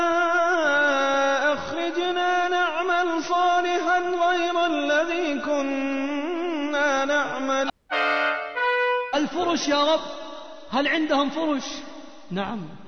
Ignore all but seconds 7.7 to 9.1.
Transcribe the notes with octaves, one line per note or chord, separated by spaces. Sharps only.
D4 A4 C5 D#5 F5 F#5
B4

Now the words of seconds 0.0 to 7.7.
أخرجنا نعمل صالحا غير الذي كنا نعمل.